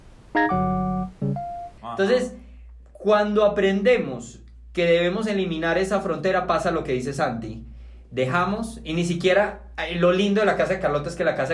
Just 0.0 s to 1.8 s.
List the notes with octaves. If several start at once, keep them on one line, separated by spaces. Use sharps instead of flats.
D#4 G#4 F5 A#5 G#6 A#6
G1 F#3 F#5 D6
C#3 G3
F5